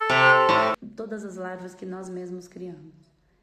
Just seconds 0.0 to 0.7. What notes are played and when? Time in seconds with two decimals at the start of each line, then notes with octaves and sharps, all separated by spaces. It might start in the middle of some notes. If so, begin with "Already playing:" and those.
Already playing: A4
0.10 C3
0.49 A2